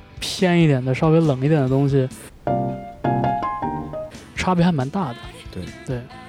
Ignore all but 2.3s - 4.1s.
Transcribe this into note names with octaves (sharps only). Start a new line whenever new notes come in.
C2 A#2 D5 F5
C2 A#2 F5 G#5
F5 G#5
G#5 C6
D#2 D3 G5 A#5
D#5